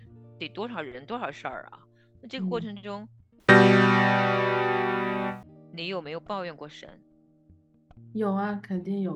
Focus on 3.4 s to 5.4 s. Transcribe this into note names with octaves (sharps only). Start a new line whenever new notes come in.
B2 G3 G6 A#6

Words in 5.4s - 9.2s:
你有没有抱怨过神？有啊，肯定有。